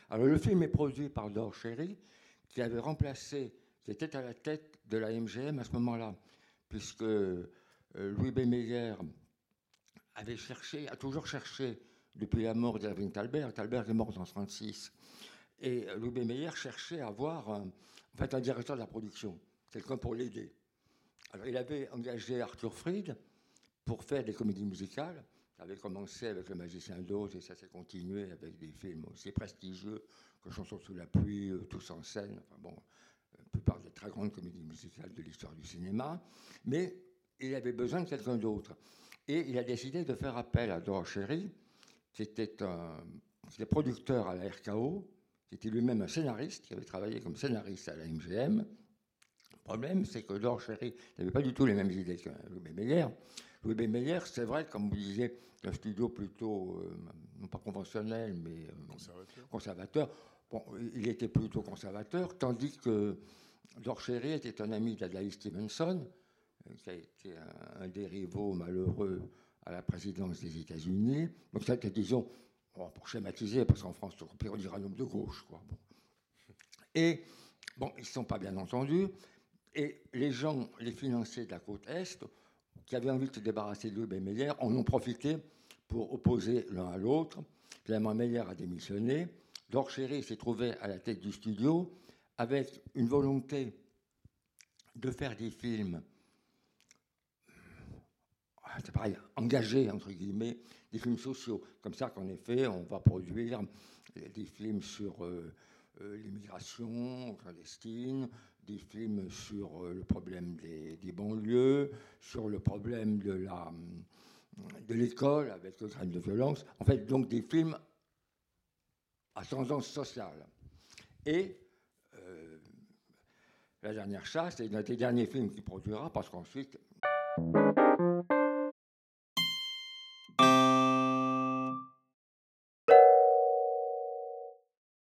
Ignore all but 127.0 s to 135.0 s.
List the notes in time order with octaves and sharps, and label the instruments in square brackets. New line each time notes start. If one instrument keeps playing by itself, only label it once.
[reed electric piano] D5 F#5
E2
D#3 G#3 C#4 D4 B4
C4 D4 D#4 G4 G#4 A#4
F3
D4 C5
[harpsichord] C6
[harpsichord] C3 G4 [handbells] D6
[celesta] A#4 B4 C#5 D#5 F#5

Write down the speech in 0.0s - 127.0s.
Alors le film est produit par Dor Sherry, qui avait remplacé, qui était à la tête de la MGM à ce moment-là, puisque euh, Louis B. Meyer avait cherché, a toujours cherché depuis la mort d'Erwin Thalberg. Thalberg est mort en 1936. Et Louis B. Meyer cherchait à avoir un, fait, un directeur de la production, quelqu'un pour l'aider. Alors il avait engagé Arthur Fried pour faire des comédies musicales. Avait commencé avec Le Magicien d'Oz et ça s'est continué avec des films aussi prestigieux que Chansons sous la pluie, euh, Tous en scène, enfin bon, la plupart des très grandes comédies musicales de l'histoire du cinéma. Mais il avait besoin de quelqu'un d'autre. Et il a décidé de faire appel à Dora Sherry, qui était un qui producteur à la RKO, qui était lui-même un scénariste, qui avait travaillé comme scénariste à la MGM. Le problème, c'est que Dor Sherry n'avait pas du tout les mêmes idées que Louis. Meyer. Louis. Meyer, c'est vrai, comme vous disiez, un studio plutôt, euh, non pas conventionnel, mais euh, Conservateur. conservateur. Bon, il était plutôt conservateur, tandis que Dor Sherry était un ami d'Adlai Stevenson, euh, qui a été un, un des rivaux malheureux à la présidence des États-Unis. Donc, c'était, disons, bon, pour schématiser, parce qu'en France, on dire un homme de gauche. Quoi. Bon. Et, bon, ils ne sont pas bien entendus. Et les gens, les financiers de la côte Est, qui avaient envie de se débarrasser de Louis B. Meyer, en ont profité pour opposer l'un à l'autre. Finalement, Meyer a démissionné. Dor Sherry s'est trouvé à la tête du studio avec une volonté de faire des films ah, c'est pareil, engagés, entre guillemets, des films sociaux. Comme ça qu'en effet, on va produire des films sur euh, euh, l'immigration clandestine, des films sur euh, le problème des, banlieues, sur le problème de la de l'école avec le crime de violence. En fait, donc des films à tendance sociale. Et euh, La dernière chasse est un des derniers films qu'il produira parce qu'ensuite,